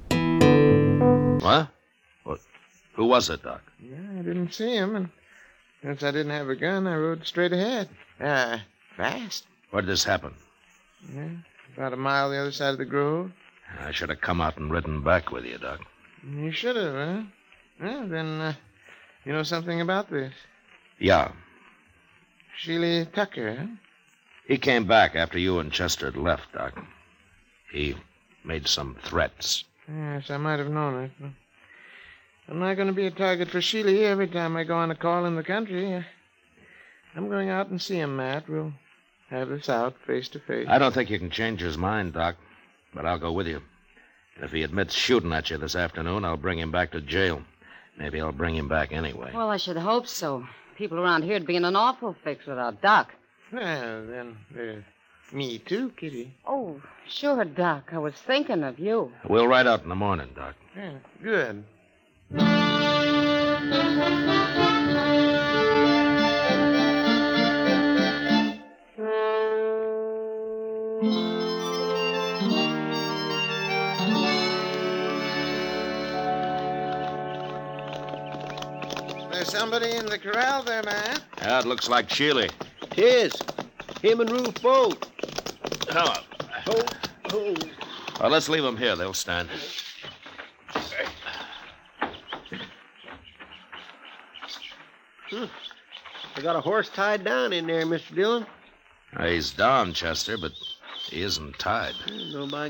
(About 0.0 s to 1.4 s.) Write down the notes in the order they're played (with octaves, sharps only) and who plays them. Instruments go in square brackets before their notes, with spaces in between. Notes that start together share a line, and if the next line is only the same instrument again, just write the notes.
[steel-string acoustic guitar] E3 [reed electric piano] B3
[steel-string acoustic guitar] D3 [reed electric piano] B3
[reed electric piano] G#2
B3